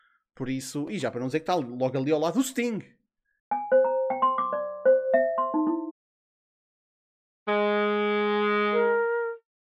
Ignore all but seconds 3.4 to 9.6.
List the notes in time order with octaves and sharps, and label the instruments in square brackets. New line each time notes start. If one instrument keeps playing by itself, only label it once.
[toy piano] G#5
C5
A#5
G5
C6
D6
D5
C5
E5
C6
D#4
E4
[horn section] G#3
[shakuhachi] A#4